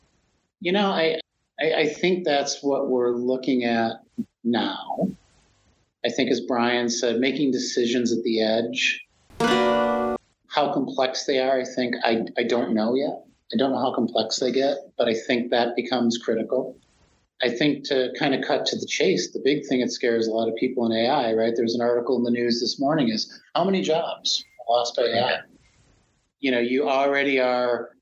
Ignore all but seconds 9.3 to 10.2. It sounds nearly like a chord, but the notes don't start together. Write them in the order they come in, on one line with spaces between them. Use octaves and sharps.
A#3 B4 D4 F#4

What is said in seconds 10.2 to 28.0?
how complex they are, I think I, I don't know yet. I don't know how complex they get, but I think that becomes critical. I think to kind of cut to the chase, the big thing that scares a lot of people in AI, right? There's an article in the news this morning is how many jobs lost by AI? You know, you already are.